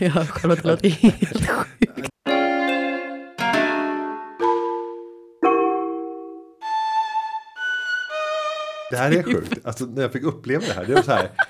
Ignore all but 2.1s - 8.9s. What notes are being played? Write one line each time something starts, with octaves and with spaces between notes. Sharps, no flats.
C#4 F4 G#4 D5 G5
C5 E7
F#3 A#3
A3 D4 F#4 G#4 D#5
F4 A#4 A5 B5
E4 G4 A#4 F#5 C#6
A5
F#6
D#5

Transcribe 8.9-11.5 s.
Det här är sjukt. Alltså när jag fick uppleva det här. Det är så här.